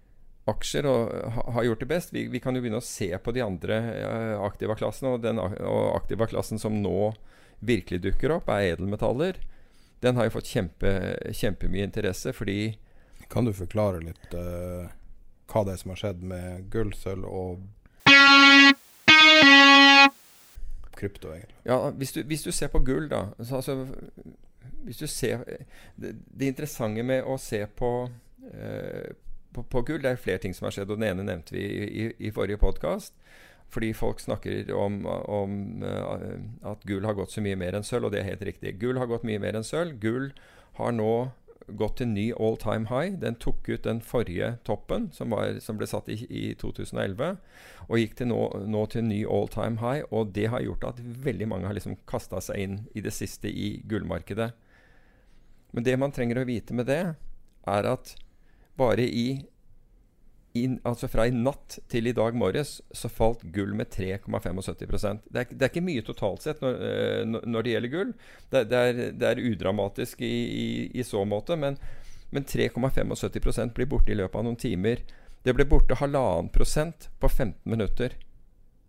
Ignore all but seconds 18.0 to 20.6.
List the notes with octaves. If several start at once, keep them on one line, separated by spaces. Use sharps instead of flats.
C#4
D#4
C#4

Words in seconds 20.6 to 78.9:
krypto, egentlig? Ja, hvis du, hvis du ser på gull, da så, altså, Hvis du ser det, det interessante med å se på, eh, på, på gull Det er flere ting som har skjedd, og den ene nevnte vi i, i, i forrige podkast. Fordi folk snakker om, om eh, at gull har gått så mye mer enn sølv, og det er helt riktig. Gull har gått mye mer enn sølv. Gull har nå gått til ny all time high. Den tok ut den forrige toppen, som, var, som ble satt i, i 2011, og gikk til nå, nå til ny all time high. Og det har gjort at veldig mange har liksom kasta seg inn i det siste i gullmarkedet. Men det man trenger å vite med det, er at bare i, i Altså fra i natt til i dag morges så falt gull med 3,75% det, det er ikke mye totalt sett eh, når- når det gjelder gull. Det, det, er, det er udramatisk i, i, i så måte, men, men 3,75% blir borte i løpet av noen timer. Det ble borte halvannen prosent på 15 minutter.